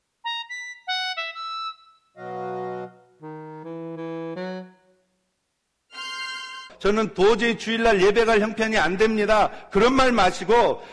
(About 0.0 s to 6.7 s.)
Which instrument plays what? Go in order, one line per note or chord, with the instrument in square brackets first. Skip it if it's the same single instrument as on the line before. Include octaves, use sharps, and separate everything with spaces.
[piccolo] A#5
B6
F#5
E5
E6
[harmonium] B2 F#3 F#4 D#5 F5
[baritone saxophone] D#3
E3
E3
F#3
[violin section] C6 F6 G6 C7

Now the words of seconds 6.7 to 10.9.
저는 도저히 주일날 예배 갈 형편이 안 됩니다. 그런 말 마시고